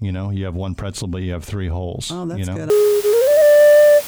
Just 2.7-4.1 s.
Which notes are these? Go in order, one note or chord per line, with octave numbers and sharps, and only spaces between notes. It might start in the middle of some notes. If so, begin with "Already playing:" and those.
Already playing: G#4
G#4
A#4
C5
D5
D#5
D5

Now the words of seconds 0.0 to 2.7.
You know, you have one pretzel, but you have three holes. Oh, that's you know? good.